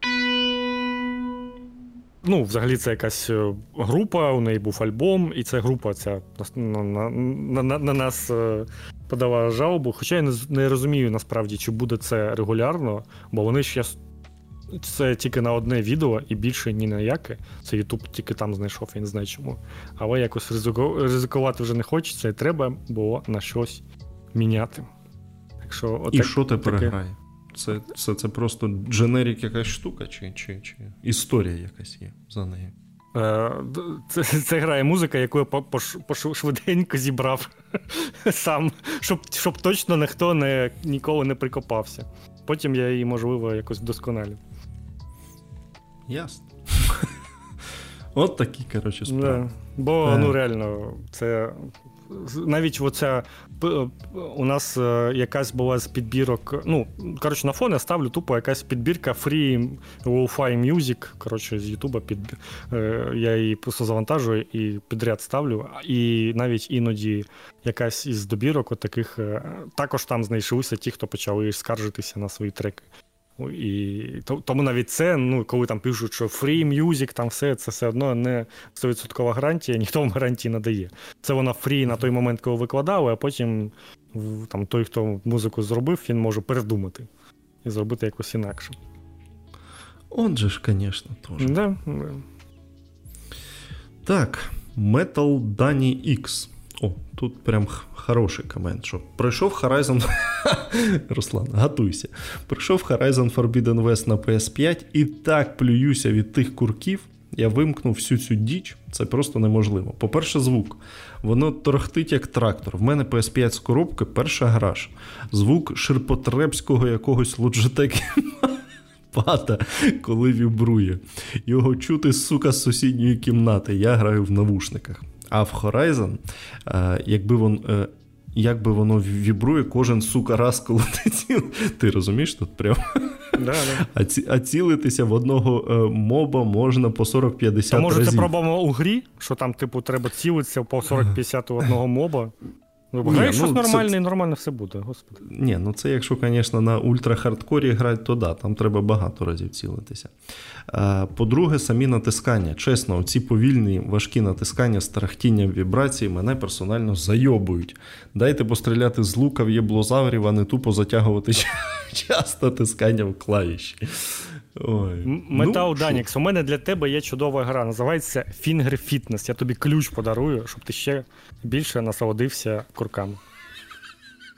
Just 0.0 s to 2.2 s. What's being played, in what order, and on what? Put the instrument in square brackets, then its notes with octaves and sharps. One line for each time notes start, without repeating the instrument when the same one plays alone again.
[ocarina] B3 [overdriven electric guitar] B4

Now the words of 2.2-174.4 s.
Ну, Взагалі, це якась е, група, у неї був альбом, і ця група ця на на, на, на нас е, подала жалобу. Хоча я не розумію насправді, чи буде це регулярно, бо вони ще це тільки на одне відео і більше ні на яке. Це Ютуб тільки там знайшов, я не знаю чому. Але якось ризикувати вже не хочеться і треба було на щось міняти. Так що, отак, І що тепер таке... грає? Це це, це просто дженерік якась штука, чи, чи, чи історія якась є за нею? Е, це це грає музика, яку я швиденько зібрав сам, щоб щоб точно ніхто не, ніколи не прикопався. Потім я її, можливо, якось вдосконалю. Ясно. От такі, коротше, справи. Да. Бо, е. ну реально, це навіть оця у нас е, якась була з підбірок. Ну, коротше, на фон я ставлю тупо якась підбірка Free Lo-Fi Music. Коротше, з Ютуба під е, я її просто завантажую і підряд ставлю. І навіть іноді якась із добірок, от таких е, також там знайшлися ті, хто почали скаржитися на свої треки. І Тому навіть це, ну, коли там пишуть, що free music, там все це все одно не 100% гарантія, ніхто вам гарантії не дає. Це вона фрі на той момент, коли викладали, а потім там, той, хто музику зробив, він може передумати і зробити якось інакше. Он же ж, звісно, теж. Да. Так, Metal Dani X. Тут прям хороший комент. що Пройшов Horizon. Руслан, готуйся. Пройшов Horizon Forbidden West на PS5 і так плююся від тих курків. Я вимкнув всю цю діч, це просто неможливо. По-перше, звук. Воно торохтить як трактор. В мене PS5 з коробки, перша граш. Звук ширпотребського якогось лоджитеки пата, коли вібрує. Його чути, сука, з сусідньої кімнати. Я граю в навушниках. А в Horizon, е, якби вон, е, як би воно вібрує кожен сука раз, коли ти ціл. Ти розумієш тут прямо? Да, да. А ці, а цілитися в одного е, моба можна по 40-50 разів. То може це пробуємо у грі, що там, типу, треба цілитися по 40-50 у одного моба. Ну, щось ну, нормальне це... і нормально все буде, господи. Ні, ну це якщо, звісно, на ультрахардкорі грати, то да, там треба багато разів цілитися. По-друге, самі натискання. Чесно, ці повільні важкі натискання з тарахтінням вібрацій мене персонально зайобують. Дайте постріляти з лука в єблозаврів, а не тупо затягувати час натискання в клавіші. Ой. Метал ну, Данікс, у мене для тебе є чудова гра. Називається Finger Fitness. Я тобі ключ подарую, щоб ти ще більше насолодився курками.